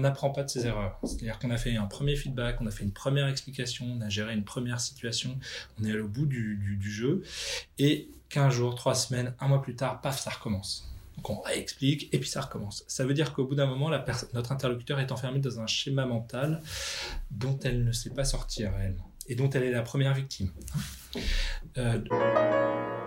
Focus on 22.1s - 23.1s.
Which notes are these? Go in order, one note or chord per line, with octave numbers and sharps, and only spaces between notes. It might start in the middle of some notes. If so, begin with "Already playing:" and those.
Already playing: B1 A#2 A#3 G#4 B4
C#5
D#5
C#5